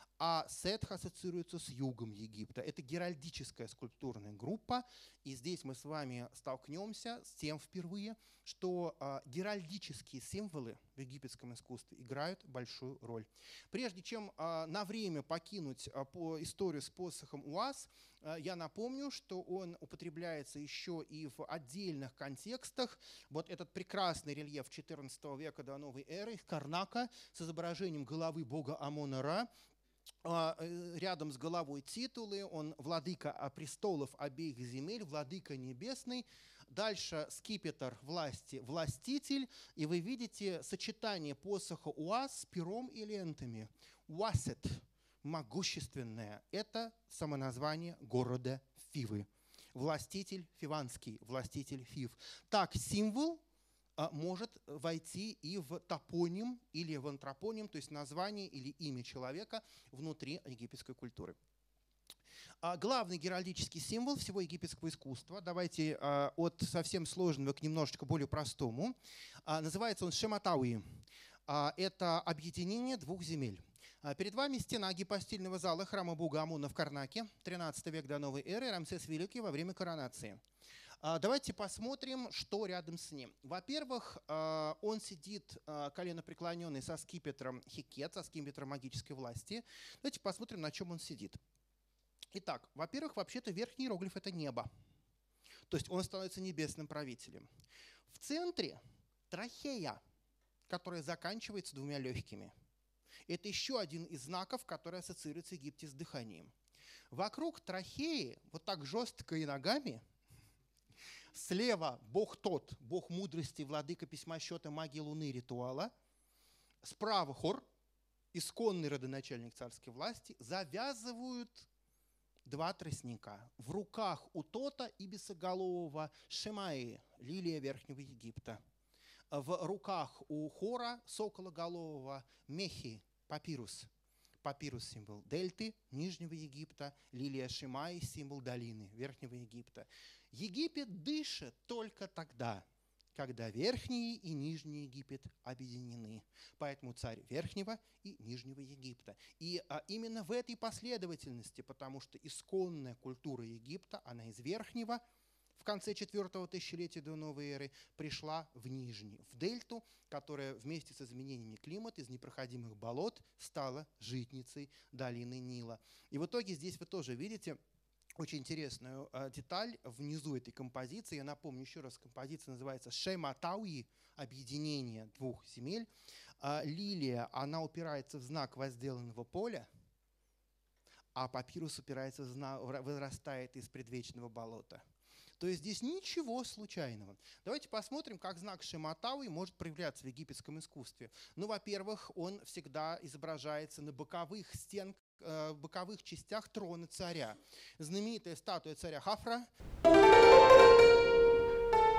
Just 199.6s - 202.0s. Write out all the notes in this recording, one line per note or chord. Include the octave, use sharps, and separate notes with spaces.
E4
G4
A4
A#4
A#4
C5
C5
A#4
A#4
A4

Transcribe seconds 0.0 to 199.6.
а Сетх ассоциируется с югом Египта. Это геральдическая скульптурная группа, и здесь мы с вами столкнемся с тем впервые, что э, геральдические символы в египетском искусстве играют большую роль. Прежде чем э, на время покинуть э, по историю с посохом УАЗ, я напомню, что он употребляется еще и в отдельных контекстах. Вот этот прекрасный рельеф XIV века до новой эры, Карнака, с изображением головы бога Амона-Ра, а, рядом с головой титулы, он владыка престолов обеих земель, владыка небесный. Дальше скипетр власти, властитель. И вы видите сочетание посоха Уаз с пером и лентами. Уасет, могущественное. Это самоназвание города Фивы. Властитель фиванский, властитель Фив. Так, символ а, может войти и в топоним или в антропоним, то есть название или имя человека внутри египетской культуры. А, главный геральдический символ всего египетского искусства, давайте а, от совсем сложного к немножечко более простому, называется он Шематауи. Это объединение двух земель. Перед вами стена гипостильного зала храма бога Амуна в Карнаке, 13 век до новой эры, Рамсес Великий во время коронации. А, давайте посмотрим, что рядом с ним. Во-первых, а, он сидит а, колено преклоненный со скипетром Хикет, со скипетром магической власти. Давайте посмотрим, на чем он сидит. Итак, во-первых, вообще-то верхний иероглиф– это небо. То есть он становится небесным правителем. В центре трахея, которая заканчивается двумя легкими. Это еще один из знаков, который ассоциируется в Египте с дыханием. Вокруг трахеи, вот так жестко и ногами– Слева Бог тот, Бог мудрости, владыка письма счета, магии луны, ритуала. Справа хор, исконный родоначальник царской власти, завязывают два тростника. В руках у Тота и Бесоголового Шемаи, лилия Верхнего Египта. В руках у хора Сокологолового Мехи, папирус– папирус– символ дельты Нижнего Египта, лилия Шимай– символ долины Верхнего Египта. Египет дышит только тогда, когда Верхний и Нижний Египет объединены. Поэтому царь Верхнего и Нижнего Египта. И а, именно в этой последовательности, потому что исконная культура Египта, она из Верхнего– в конце четвертого тысячелетия до новой эры пришла в Нижний, в дельту, которая вместе с изменениями климата из непроходимых болот стала житницей долины Нила. И в итоге здесь вы тоже видите очень интересную а, деталь внизу этой композиции. Я напомню еще раз, композиция называется Шематауи, объединение двух земель. А, лилия, она упирается в знак возделанного поля, а папирус упирается, вырастает из предвечного болота. То есть здесь ничего случайного. Давайте посмотрим, как знак Шематауи может проявляться в египетском искусстве. Ну, во-первых, он всегда изображается на боковых стенках э, боковых частях трона царя. Знаменитая статуя царя Хафра,